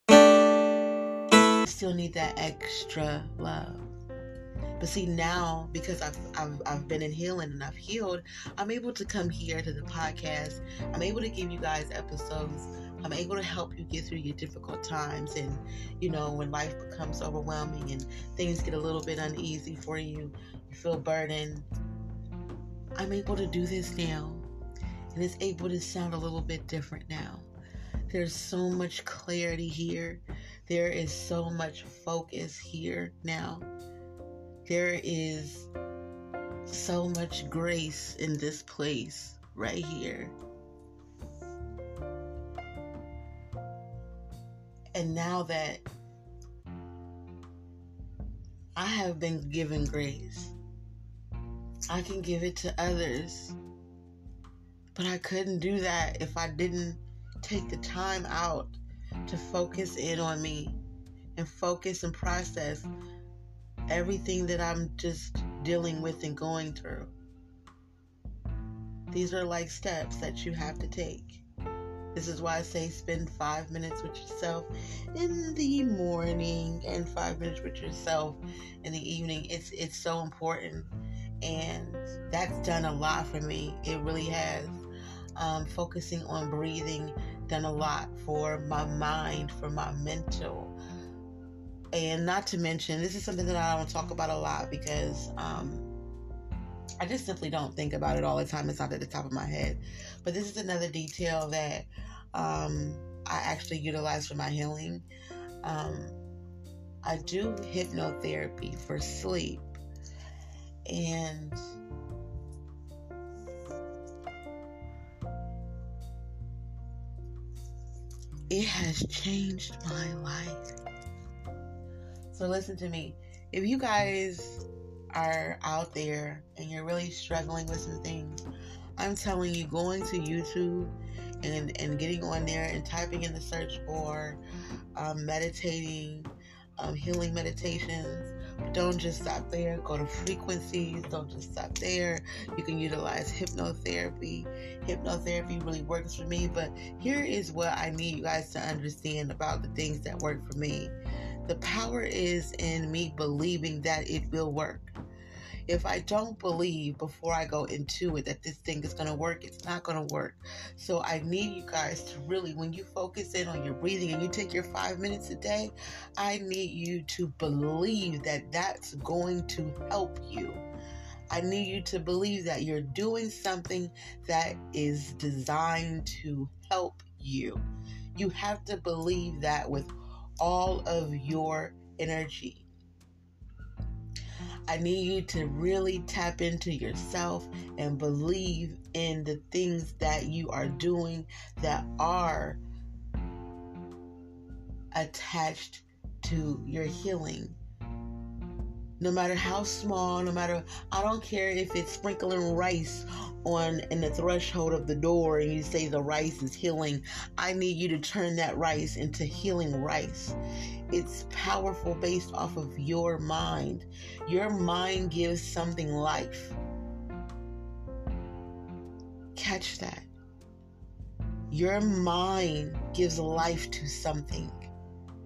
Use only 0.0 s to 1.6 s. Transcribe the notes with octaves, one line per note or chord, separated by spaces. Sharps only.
A3 D4 G4 D5
A3 E4 B4 E5